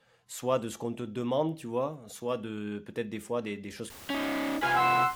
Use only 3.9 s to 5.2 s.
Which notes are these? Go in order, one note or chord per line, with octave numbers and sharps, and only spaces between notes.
C#4 D#4
C3 F4 B4 G#5 F6
F#5 C6 E6